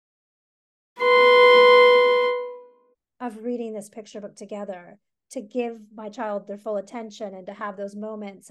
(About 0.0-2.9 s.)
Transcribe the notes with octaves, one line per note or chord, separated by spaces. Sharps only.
B4 C6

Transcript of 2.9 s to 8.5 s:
of reading this picture book together to give my child their full attention and to have those moments.